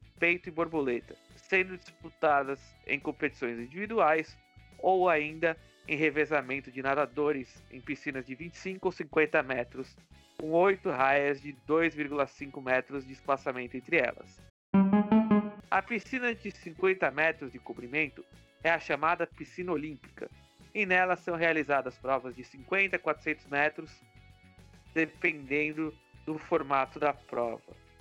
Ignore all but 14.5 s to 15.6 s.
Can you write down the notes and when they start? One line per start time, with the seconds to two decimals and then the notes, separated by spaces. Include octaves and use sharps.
14.74 G3
14.93 G#3
15.12 A3
15.31 G#3